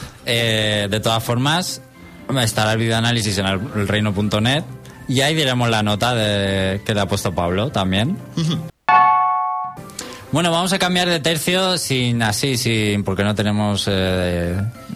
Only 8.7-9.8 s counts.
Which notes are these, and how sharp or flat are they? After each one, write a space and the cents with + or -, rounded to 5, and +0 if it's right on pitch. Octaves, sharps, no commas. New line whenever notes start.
F#5 -15 A5 -20 C#6 +0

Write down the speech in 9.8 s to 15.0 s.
Bueno, vamos a cambiar de tercio sin así, sin porque no tenemos eh,